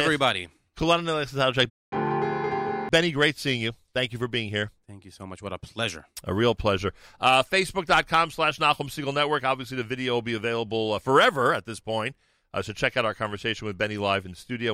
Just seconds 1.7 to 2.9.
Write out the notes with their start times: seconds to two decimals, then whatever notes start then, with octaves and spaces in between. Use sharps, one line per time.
1.92 D2 D3 F3 G4
2.11 G4
2.22 G#4
2.44 G#4
2.51 G4
2.66 G#4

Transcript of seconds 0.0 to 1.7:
Everybody. Kulanu Nelech is the title track.